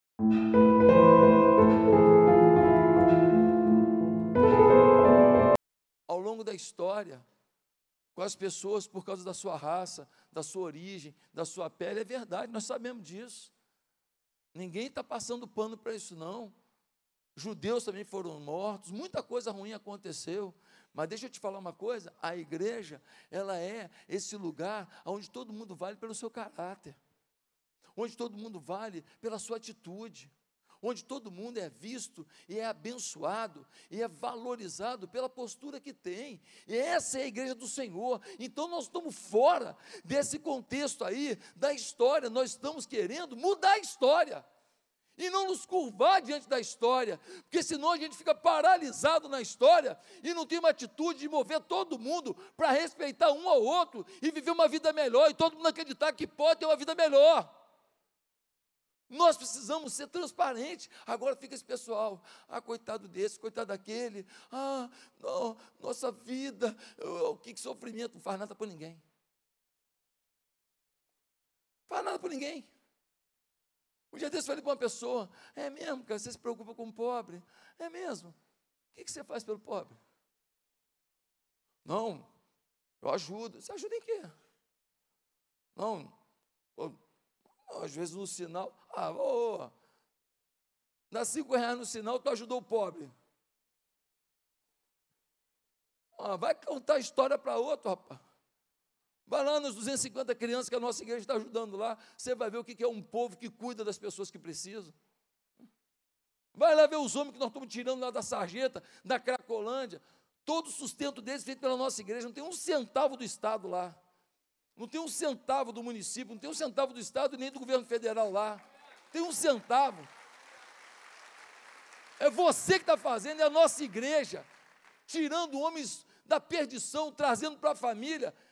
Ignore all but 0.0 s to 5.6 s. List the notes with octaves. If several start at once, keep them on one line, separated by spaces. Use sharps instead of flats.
A2
A2 B4
B4
E3 C5
A2 C5
A2 A4
A4
E3 G#4
E3 F4
F4
E3 E4
E3 F4
A2
A2
E3
B2 B4
A4
G#4
A4
B2 C5
E5
B2 D5
C5
B2 D5